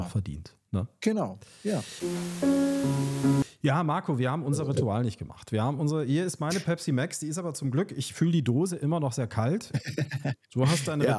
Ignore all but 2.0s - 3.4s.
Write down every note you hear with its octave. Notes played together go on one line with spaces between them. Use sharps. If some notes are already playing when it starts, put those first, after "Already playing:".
F3
C#4
C#3
C#3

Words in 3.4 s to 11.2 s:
Ja, Marco, wir haben unser Ritual nicht gemacht. Wir haben unsere, hier ist meine Pepsi Max, die ist aber zum Glück, ich fühle die Dose immer noch sehr kalt. Du hast deine ja.